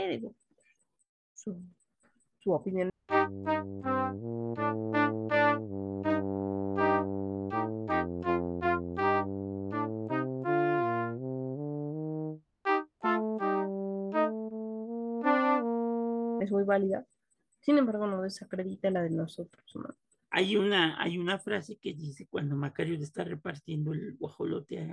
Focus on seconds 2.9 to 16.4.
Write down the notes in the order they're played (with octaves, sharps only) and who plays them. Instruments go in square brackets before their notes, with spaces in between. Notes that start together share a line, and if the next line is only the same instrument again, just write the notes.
[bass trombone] G2 [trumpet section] D#4 G4
[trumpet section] D#4
[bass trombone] G2 [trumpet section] C4
[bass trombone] A#2
[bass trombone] A2 [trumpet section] D4
[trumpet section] D4
[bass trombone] A2 [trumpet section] D4
[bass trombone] G2
[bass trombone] G2 [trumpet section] D#4
[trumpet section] D#4 G4
[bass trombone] A2 [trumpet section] D#4 G4
[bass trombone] F2 [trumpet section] D#4 G4
[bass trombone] F2 [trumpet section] F4
[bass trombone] F2 [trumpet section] F4
[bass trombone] G2 [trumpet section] D#4 G4
[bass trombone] A2 [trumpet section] D4
[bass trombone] C3 [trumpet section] D#4
[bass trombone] D3 [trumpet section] F4
[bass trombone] A#2
C3
D3
D#3
[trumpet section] D#4 G4
[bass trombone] A3 [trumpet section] F4 A4
[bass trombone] G3 [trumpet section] D#4 G4
[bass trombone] A3 [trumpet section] D#4
[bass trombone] A3
A#3
[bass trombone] C4 [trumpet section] D4
[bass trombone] A#3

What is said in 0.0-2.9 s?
digo, su, opinión